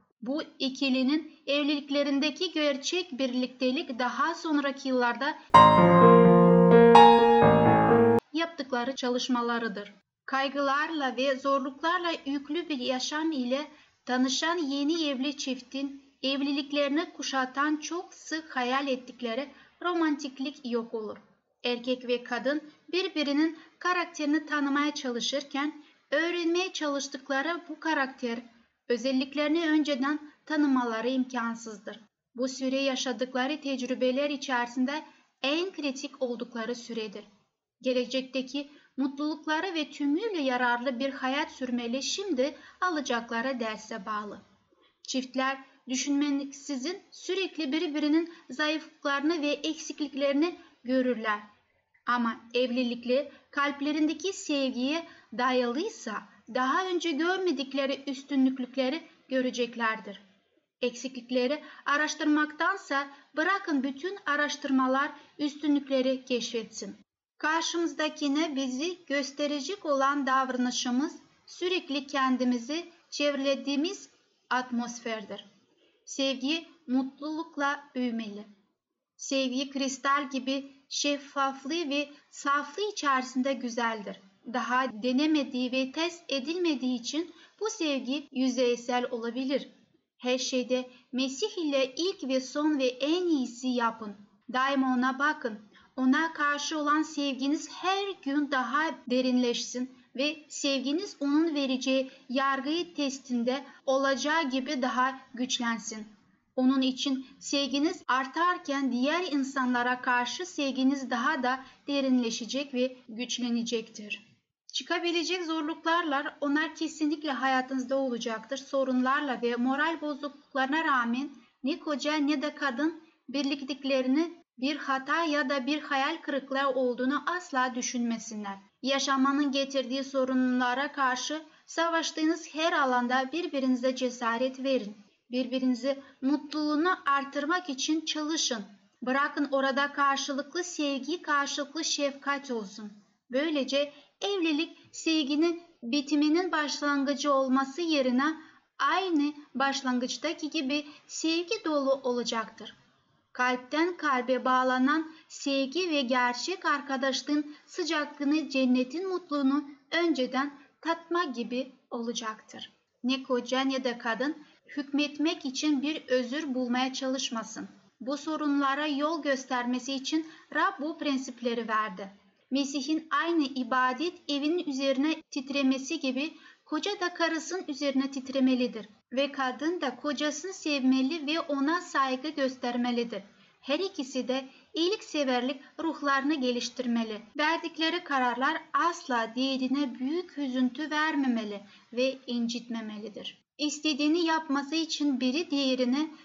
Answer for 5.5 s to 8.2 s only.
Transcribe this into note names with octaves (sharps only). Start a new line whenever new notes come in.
A1 A#5 C6
F3
A#3
F3
A#3
A#3
A#3 G#5 A#5
A#3
A1
A2
A#3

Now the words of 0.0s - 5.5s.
Bu ikilinin evliliklerindeki gerçek birliktelik daha sonraki yıllarda